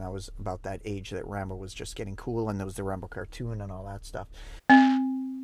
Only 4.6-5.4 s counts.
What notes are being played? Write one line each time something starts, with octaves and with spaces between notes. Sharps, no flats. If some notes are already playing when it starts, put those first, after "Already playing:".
C4